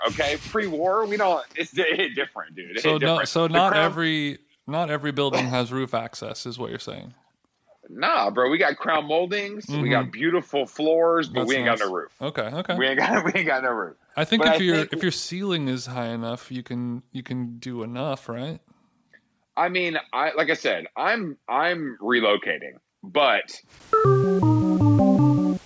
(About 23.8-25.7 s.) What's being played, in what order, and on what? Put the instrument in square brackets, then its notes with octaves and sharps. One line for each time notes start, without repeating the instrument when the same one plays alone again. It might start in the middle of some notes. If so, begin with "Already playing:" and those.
[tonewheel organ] A4
C3 G4
F#3
A#2 D#4
F#3
A2 D4
G3 C4
C3 D4
F#3